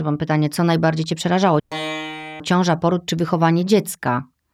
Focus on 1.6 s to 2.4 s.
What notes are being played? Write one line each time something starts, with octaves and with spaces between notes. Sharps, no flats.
D#3